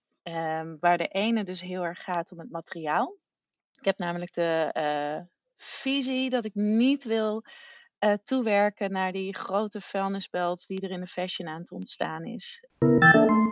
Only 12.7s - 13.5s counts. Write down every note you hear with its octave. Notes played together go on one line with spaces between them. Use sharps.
C#3 B3 E4 A#4
E3 G5 E6 A6
A#3 D4 A4 E5
A3 C6